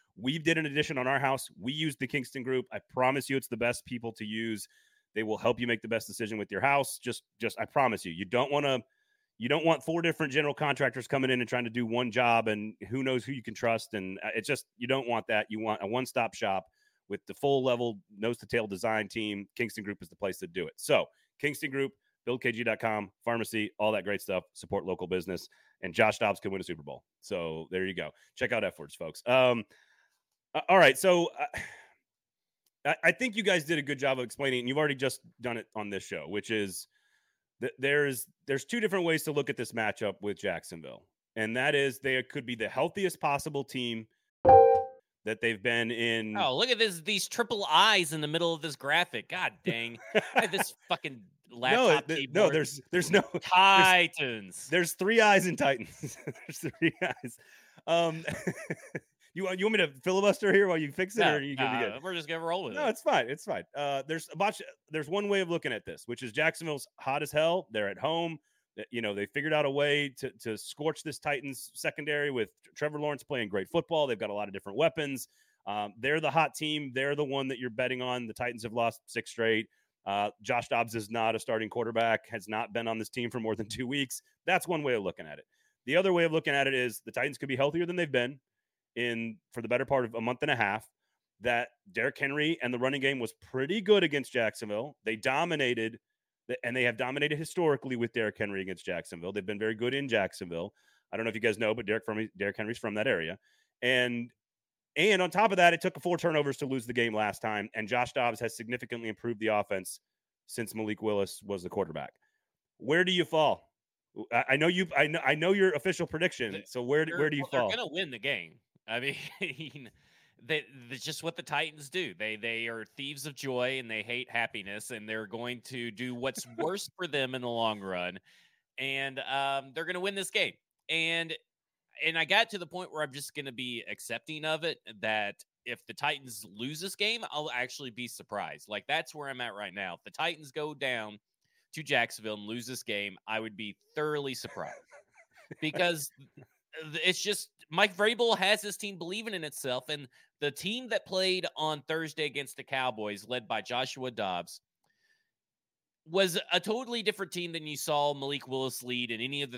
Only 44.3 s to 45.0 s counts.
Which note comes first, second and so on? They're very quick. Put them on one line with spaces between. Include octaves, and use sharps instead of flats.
C5 G5 A#4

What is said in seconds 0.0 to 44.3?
We did an addition on our house. We used the Kingston Group. I promise you, it's the best people to use. They will help you make the best decision with your house. Just, just, I promise you, you don't want to you don't want four different general contractors coming in and trying to do one job and who knows who you can trust. And uh, it's just you don't want that. You want a one-stop shop with the full level nose to tail design team. Kingston group is the place to do it. So kingston group buildkg.com pharmacy all that great stuff. Support local business. And josh dobbs can win a super bowl. So there you go. Check out f folks. Um all right. So uh, I think you guys did a good job of explaining and you've already just done it on this show which is there's there's two different ways to look at this matchup with Jacksonville, and that is they could be the healthiest possible team